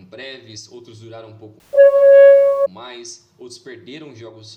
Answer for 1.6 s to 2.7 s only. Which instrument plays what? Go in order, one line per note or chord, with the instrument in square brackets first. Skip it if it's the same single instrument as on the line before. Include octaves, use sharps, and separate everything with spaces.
[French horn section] C#5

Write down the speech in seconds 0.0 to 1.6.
breves, outros duraram um pouco